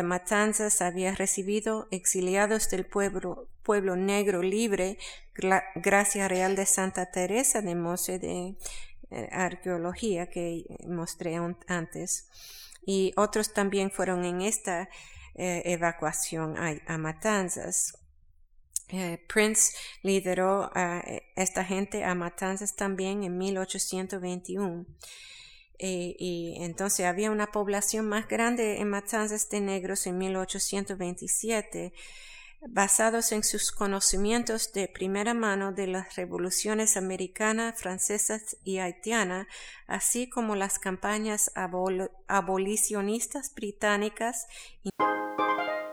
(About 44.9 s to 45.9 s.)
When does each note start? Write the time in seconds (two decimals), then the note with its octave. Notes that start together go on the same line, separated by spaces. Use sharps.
44.99 D#4 G#4 C5 C6
45.38 D#4 G#4 C5 D6
45.48 C6
45.58 F5
45.68 D#5